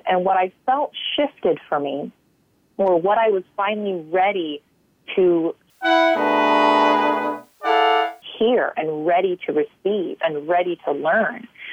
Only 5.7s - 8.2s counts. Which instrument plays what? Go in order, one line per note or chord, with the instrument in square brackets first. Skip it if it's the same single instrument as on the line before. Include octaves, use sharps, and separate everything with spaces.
[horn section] E4 F#5
B2 A3 D4 G#4 A#4 B4
E4 G#4 A4 D5 F5 F#5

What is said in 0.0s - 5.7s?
And what I felt shifted for me, or what I was finally ready to